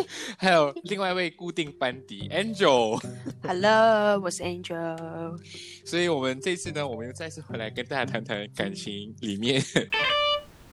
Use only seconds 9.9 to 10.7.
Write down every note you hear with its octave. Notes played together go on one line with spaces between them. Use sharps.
A4
D5
C5
D5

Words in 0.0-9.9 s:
还有另外一位固定班底 Angel，Hello， 我是 Angel，所以我们这次呢，我们又再次回来跟大家谈谈感情里面